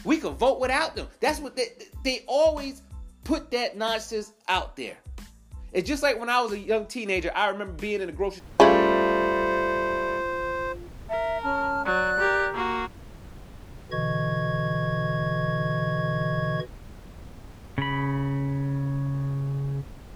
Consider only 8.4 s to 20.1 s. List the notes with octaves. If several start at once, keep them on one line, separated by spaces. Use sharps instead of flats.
C#3 G3 A3 E4 F4 C5
A#4 E5
C#4 A5 F6
F#3 D5 F#6
G4 A#4
A#3 F#4
B2 D3 E3 D#5 C#6 G#6
C#3 B5